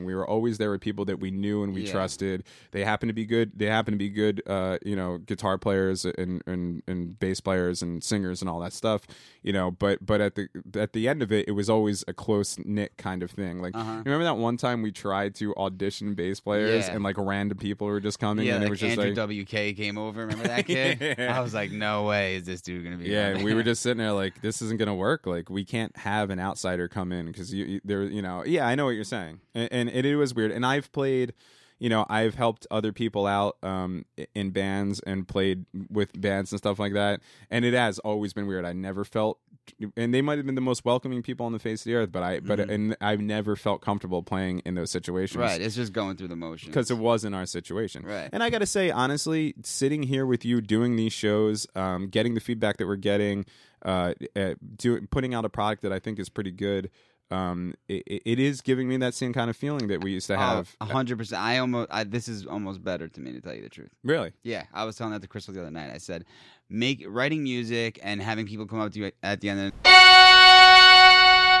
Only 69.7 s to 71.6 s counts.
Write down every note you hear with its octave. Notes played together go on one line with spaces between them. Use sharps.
F#4 F#5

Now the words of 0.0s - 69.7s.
We were always there with people that we knew and we Yeah. trusted. They happened to be good. They happened to be good, uh, you know, guitar players and, and and bass players and singers and all that stuff, you know. But but at the at the end of it, it was always a close knit kind of thing. Like Uh-huh. remember that one time we tried to audition bass players Yeah. and like random people were just coming Yeah, and it was just Andrew like WK came over. Remember that kid? Yeah. I was like, no way is this dude to be. yeah, we were just sitting there like, this isn't gonna work. Like, we can't have an outsider come in because you, you there, you know. Yeah, I know what you're saying, and, and it, it was weird. And I've played, you know, I've helped other people out um, in bands and played with bands and stuff like that, and it has always been weird. I never felt, and they might have been the most welcoming people on the face of the earth, but I, but and I've never felt comfortable playing in those situations, Mm-hmm. Right, it's just going through the motions. because it wasn't our situation. Right. And I got to say, honestly, sitting here with you, doing these shows, um, getting the feedback that we're getting, uh, uh, do, putting out a product that I think is pretty good. Um, it, it is giving me that same kind of feeling that we used to have. a hundred percent. I almost. I, this is almost better to me to tell you the truth. really? Yeah, I was telling that to Crystal the other night. I said, make writing music and having people come up to you at the end of the